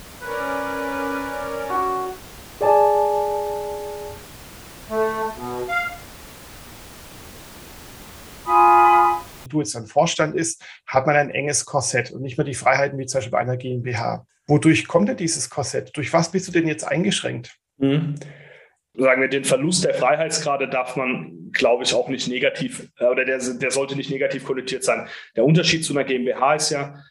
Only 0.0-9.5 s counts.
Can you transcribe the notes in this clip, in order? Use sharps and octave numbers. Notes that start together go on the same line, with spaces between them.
C#4 A#4 B4 D5
F#4
G#4 D5 G#5 A5
A3
B2
F5
F4 G#5 B5 D#6